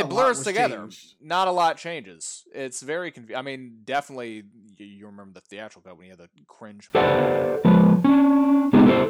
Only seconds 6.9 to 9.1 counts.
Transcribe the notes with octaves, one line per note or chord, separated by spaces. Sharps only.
G4 A4 B4 C5 D5 F#5
F3 G#3 B4
C#4 D4
G#3 B3 C4 D#4 G4 G#4
E4 G4 A4 A#4 C5